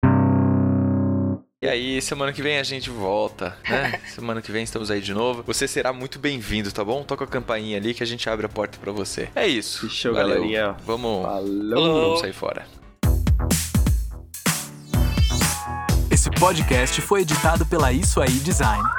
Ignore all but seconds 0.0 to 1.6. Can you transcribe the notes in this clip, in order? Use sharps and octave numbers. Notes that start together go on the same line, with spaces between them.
G2 C3